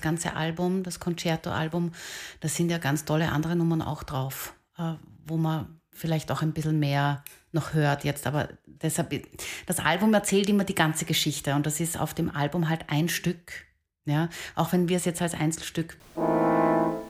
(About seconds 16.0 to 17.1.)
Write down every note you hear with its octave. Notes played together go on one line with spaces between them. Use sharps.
A#2 E3 A3 C4 D#4 F4